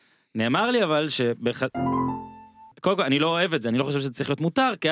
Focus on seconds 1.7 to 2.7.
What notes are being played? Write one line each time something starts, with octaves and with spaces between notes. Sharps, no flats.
F1 F2 C3 F5
B5
C6
B5
A5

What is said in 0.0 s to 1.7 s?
נאמר לי אבל שבח...